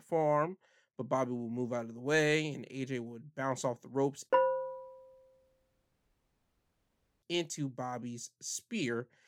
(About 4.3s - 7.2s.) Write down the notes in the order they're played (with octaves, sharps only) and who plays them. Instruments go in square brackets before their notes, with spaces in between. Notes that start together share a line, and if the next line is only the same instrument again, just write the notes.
[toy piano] C5 B5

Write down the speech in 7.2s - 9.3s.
into Bobby's spear,